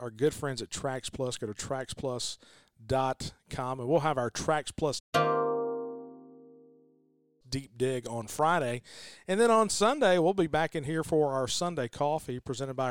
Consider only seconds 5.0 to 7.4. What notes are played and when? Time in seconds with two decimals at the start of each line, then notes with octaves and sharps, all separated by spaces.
5.14 D#3 A#3 C4 F4 G4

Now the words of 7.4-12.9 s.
deep dig on Friday. And then on Sunday, we'll be back in here for our Sunday coffee presented by